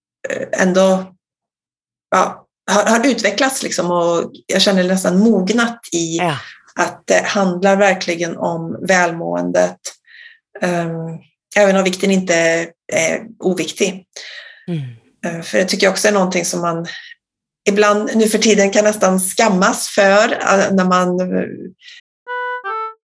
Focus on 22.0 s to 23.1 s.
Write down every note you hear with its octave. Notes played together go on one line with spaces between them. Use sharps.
B4
G4
A4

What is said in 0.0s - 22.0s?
ändå ja, har, har utvecklats liksom och jag känner nästan mognat i ja. att det handlar verkligen om välmåendet Um, även om vikten inte är oviktig. Mm. Uh, för det tycker jag också är någonting som man ibland nu för tiden kan nästan skammas för uh, när man